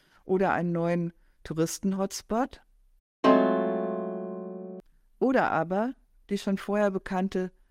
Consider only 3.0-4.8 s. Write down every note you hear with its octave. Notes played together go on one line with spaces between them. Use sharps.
F#3 G#3 A3 C4 F4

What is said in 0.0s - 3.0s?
oder einen neuen Touristenhotspot,